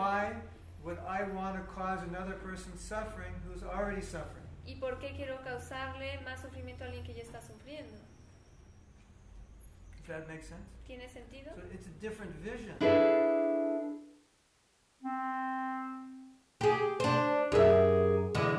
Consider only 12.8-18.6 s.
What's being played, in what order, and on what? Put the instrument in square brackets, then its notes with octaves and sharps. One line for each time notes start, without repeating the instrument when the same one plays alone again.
[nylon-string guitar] D4 E4 G#4 A4 B4
[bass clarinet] C4
[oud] G4 G#4
D4 C5
[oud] F#2 E5 [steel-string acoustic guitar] G4 G#4 A#4
[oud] E2 D3 G#3